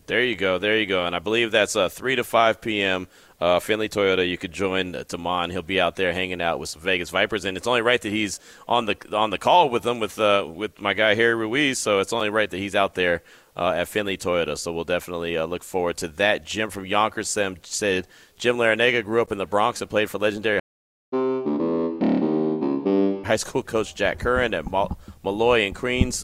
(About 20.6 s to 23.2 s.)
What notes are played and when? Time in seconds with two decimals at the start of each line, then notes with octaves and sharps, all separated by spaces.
21.13 C3
21.45 D2
21.59 E2
22.00 D1
22.21 D#2
22.61 C#2
22.85 G2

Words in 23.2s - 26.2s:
high school coach Jack Curran at Molloy and Queens.